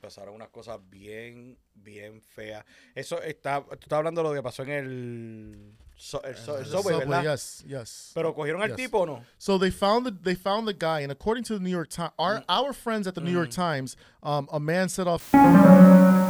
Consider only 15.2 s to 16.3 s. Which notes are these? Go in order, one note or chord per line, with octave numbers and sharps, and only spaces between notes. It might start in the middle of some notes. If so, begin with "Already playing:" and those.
C#4
F3
G3
F#3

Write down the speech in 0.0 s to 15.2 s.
Pasaron unas cosas bien, bien feas. Eso está. Tú estás hablando de lo que pasó en el. so- el, so- el The subway, subway, ¿verdad? yes, yes. Pero cogieron al Yes. tipo o no? So they found the they found the guy, and according to the New York Times, our our friends at the New York Times, um, a man set off